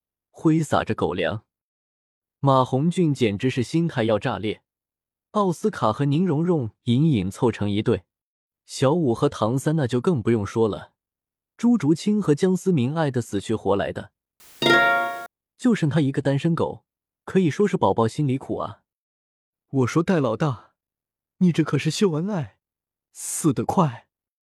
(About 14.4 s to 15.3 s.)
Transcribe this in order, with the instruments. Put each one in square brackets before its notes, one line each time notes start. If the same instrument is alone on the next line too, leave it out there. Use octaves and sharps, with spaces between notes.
[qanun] A#5
F5
A#4
C#5